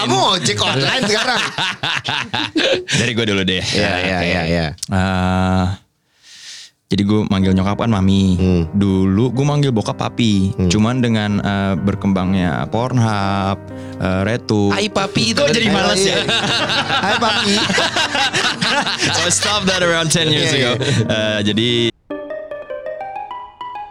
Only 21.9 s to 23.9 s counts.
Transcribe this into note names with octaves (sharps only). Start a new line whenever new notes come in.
D4 G4 D5
D#5
D5
D5
C5
D#5
G5
G#5
B5
B5
G#5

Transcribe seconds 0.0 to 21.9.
Kamu ojek online sekarang? Dari gue dulu deh. Iya, iya, iya, iya. Jadi gue manggil nyokap kan mami. Hmm. Dulu gue manggil bokap papi. Cuman dengan eh, berkembangnya Pornhub, uh, Retu. Hai papi itu. Jadi malas ya? Hai papi. so I stopped that around 10 years Iya, ago. Eh, jadi